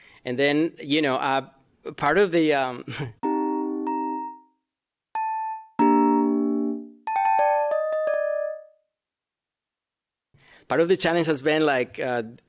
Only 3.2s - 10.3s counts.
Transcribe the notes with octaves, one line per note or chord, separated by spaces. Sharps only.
C4 D#4 G4 A#5
A#5
A5
A#3 D4 G4 A#5
A5
G5
A5
D5
D#5
D#5
D5
D#5